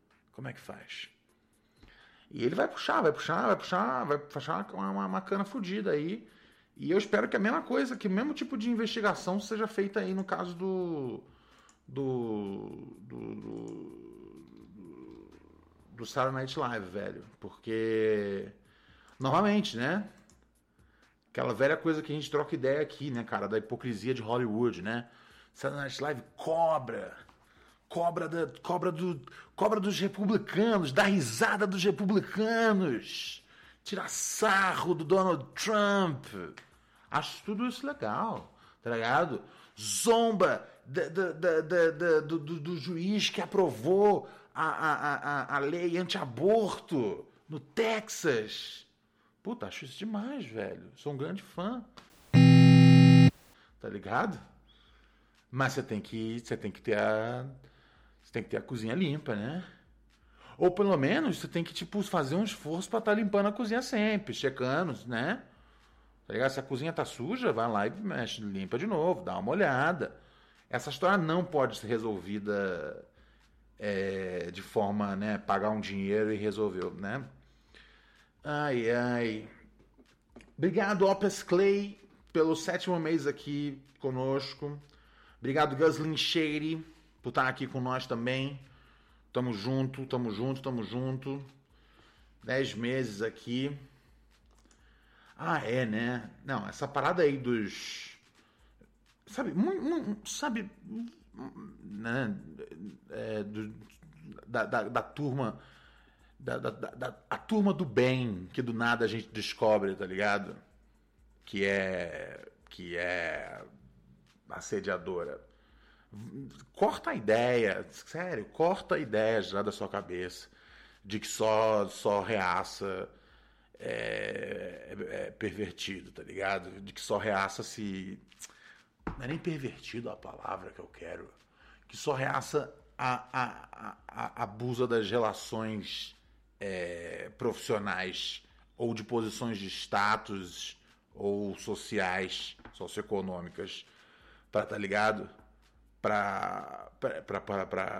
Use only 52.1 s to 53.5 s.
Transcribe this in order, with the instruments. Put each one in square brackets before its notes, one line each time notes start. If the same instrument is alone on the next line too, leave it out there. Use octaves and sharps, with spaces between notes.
[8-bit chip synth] B2 E3 C4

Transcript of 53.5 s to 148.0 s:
tá ligado? Mas você tem que, você tem que ter a você tem que ter a cozinha limpa, né? Ou pelo menos você tem que tipo fazer um esforço para estar tá limpando a cozinha sempre, checando, né? Tá ligado? Se a cozinha tá suja, vai lá e mexe, limpa de novo, dá uma olhada. Essa história não pode ser resolvida é, de forma, né, pagar um dinheiro e resolveu, né? Ai, ai. Obrigado, Opus Clay, pelo sétimo mês aqui conosco. Obrigado, Guslin Shady por estar aqui com nós também. Tamo junto, tamo junto, tamo junto. Dez meses aqui. Ah, é, né? Não, essa parada aí dos. Sabe, sabe, né? É, do, da, da, da, turma. Da, da, da, a turma do bem, que do nada a gente descobre, tá ligado? Que é. Que é assediadora corta a ideia, sério, corta a ideia já da sua cabeça de que só só reaça é, é, é pervertido, tá ligado? De que só reaça se não é nem pervertido a palavra que eu quero, que só reaça a, a, a, abusa das relações é, profissionais ou de posições de status ou sociais, socioeconômicas, tá, tá ligado? Para